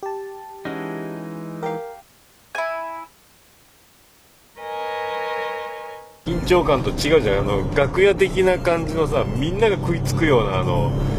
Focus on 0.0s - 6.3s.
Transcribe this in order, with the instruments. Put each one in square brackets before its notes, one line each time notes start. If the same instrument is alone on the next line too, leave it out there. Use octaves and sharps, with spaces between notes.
[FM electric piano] G4 A5
[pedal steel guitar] E3 G#3 D#4 [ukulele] C#4 F#4 D#5
[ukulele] G4 F5 [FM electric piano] A#4
[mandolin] E4 G#5
[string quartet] A#4 B4 C#5 D#5 G#5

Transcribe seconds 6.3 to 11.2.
緊張感と違うじゃん。あの楽屋的な感じのさみんなが食いつくようなあの